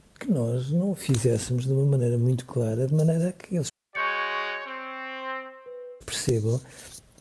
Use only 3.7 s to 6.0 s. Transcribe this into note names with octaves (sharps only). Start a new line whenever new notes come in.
G#3 F#4 C#5 C#6 G6 C#7
C4
B4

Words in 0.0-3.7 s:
que nós não o fizéssemos de uma maneira muito clara, de maneira a que eles